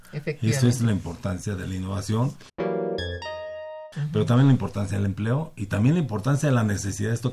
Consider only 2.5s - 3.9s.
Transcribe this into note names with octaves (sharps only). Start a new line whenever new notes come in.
E3 F#3 G3 A#3
F2 G#6 A6
D#5 A#5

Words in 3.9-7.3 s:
pero también la importancia del empleo y también la importancia de la necesidad de esto